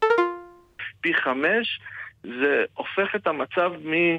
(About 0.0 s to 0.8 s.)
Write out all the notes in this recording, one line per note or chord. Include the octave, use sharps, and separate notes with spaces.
A4
A#4
F4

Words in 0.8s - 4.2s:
פי חמש. זה הופך את המצב